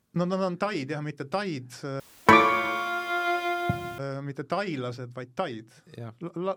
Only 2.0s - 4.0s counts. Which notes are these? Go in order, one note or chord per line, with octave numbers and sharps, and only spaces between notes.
A3 E4 F4 C#5 B5 D6